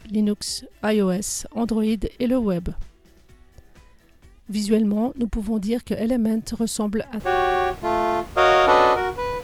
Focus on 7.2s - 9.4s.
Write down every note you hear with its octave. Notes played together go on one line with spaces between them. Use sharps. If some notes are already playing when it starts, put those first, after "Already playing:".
F#4 G4 C#5
A3 F4
F#4 A#4 C#5 D#5 F5
C#4 D4 F#4 A4 B4 D#5
F#4 A#4
B4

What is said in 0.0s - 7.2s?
Linux, iOS, Android et le web. Visuellement, nous pouvons dire que Element ressemble à